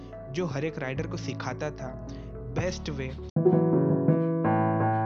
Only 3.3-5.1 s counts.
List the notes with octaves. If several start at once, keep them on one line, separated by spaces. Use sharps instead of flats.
E3
F#3
E3
C#3
E3
E3
A2
A2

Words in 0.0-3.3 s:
जो हर एक राइडर को सिखाता था बेस्ट वे